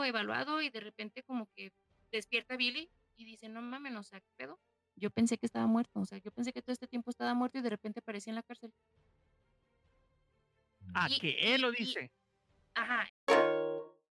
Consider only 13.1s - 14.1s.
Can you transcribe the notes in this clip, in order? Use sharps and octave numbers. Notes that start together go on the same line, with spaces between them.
D#3 F4 A#4 C#5